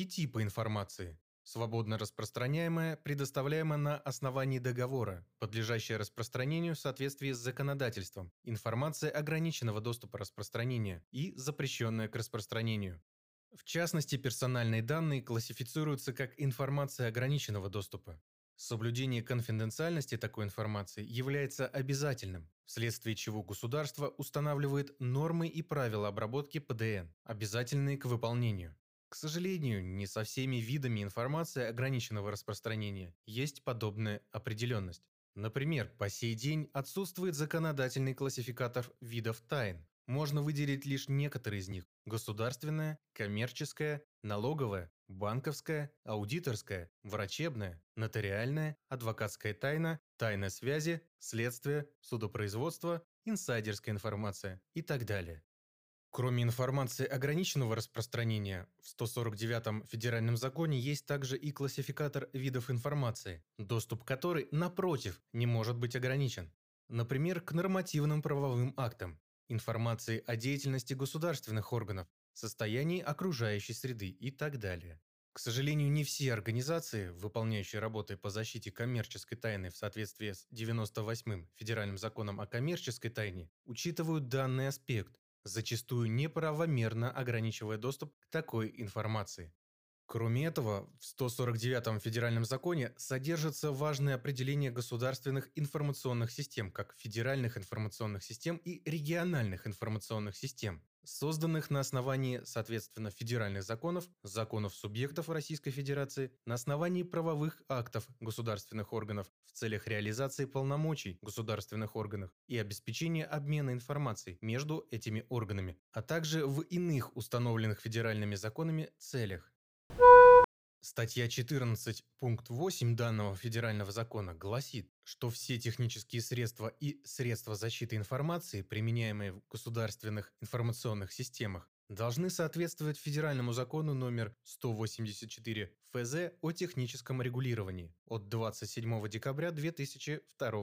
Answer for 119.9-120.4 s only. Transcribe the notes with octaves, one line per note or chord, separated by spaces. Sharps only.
B4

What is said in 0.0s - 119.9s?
типа информации, свободно распространяемая, предоставляемая на основании договора, подлежащая распространению в соответствии с законодательством, информация ограниченного доступа распространения и запрещенная к распространению. В частности, персональные данные классифицируются как информация ограниченного доступа. Соблюдение конфиденциальности такой информации является обязательным, вследствие чего государство устанавливает нормы и правила обработки ПДН, обязательные к выполнению. К сожалению, не со всеми видами информации ограниченного распространения есть подобная определенность. Например, по сей день отсутствует законодательный классификатор видов тайн. Можно выделить лишь некоторые из них– государственная, коммерческая, налоговая, банковская, аудиторская, врачебная, нотариальная, адвокатская тайна, тайна связи, следствие, судопроизводство, инсайдерская информация и так далее. Кроме информации ограниченного распространения, в 149-м федеральном законе есть также и классификатор видов информации, доступ к которой, напротив, не может быть ограничен. Например, к нормативным правовым актам, информации о деятельности государственных органов, состоянии окружающей среды и так далее. К сожалению, не все организации, выполняющие работы по защите коммерческой тайны в соответствии с 98-м федеральным законом о коммерческой тайне, учитывают данный аспект зачастую неправомерно ограничивая доступ к такой информации. Кроме этого, в 149-м федеральном законе содержится важное определение государственных информационных систем, как федеральных информационных систем и региональных информационных систем, созданных на основании, соответственно, федеральных законов, законов субъектов Российской Федерации, на основании правовых актов государственных органов в целях реализации полномочий государственных органов и обеспечения обмена информацией между этими органами, а также в иных установленных федеральными законами целях.